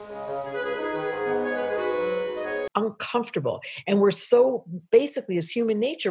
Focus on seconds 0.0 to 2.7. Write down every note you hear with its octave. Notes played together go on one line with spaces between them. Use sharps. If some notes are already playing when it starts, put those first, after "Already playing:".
Already playing: G#3
C#3
C#3
C#3 G#4
B4
C#2 G#4
D#4 B4
G#4
D#3 B4
G#4
G#2
B3
G#3 C#5
B4
G#2
G#4
G#2 F#4 B4
F#3
G#2
G#2
D#5
B3 G#4 C#5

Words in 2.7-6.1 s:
uncomfortable and we're so basically as human nature